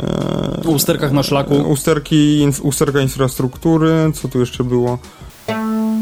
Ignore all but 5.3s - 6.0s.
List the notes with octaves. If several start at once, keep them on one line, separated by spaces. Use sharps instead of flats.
A3